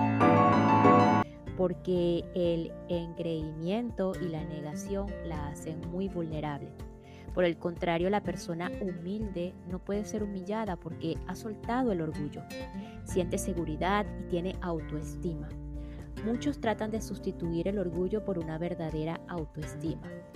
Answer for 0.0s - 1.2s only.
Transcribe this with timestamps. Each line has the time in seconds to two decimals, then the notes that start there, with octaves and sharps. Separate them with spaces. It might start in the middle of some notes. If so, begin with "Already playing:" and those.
Already playing: A1 A5
0.20 G#2 E3 B3 D4 D6
0.36 C#6
0.52 A1 B5
0.68 A5
0.83 G#2 E3 B3 D4 C#6
0.99 B5